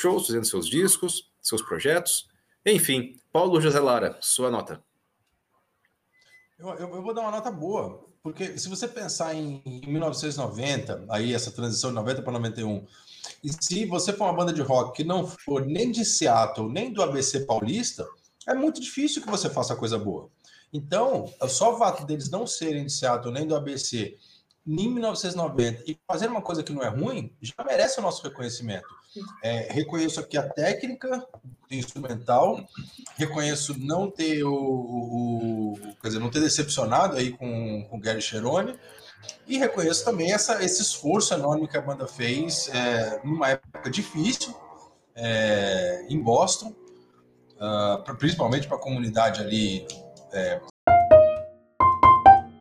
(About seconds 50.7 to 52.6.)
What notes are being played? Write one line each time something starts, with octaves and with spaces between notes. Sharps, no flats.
F5
D#5
C6
C6
G5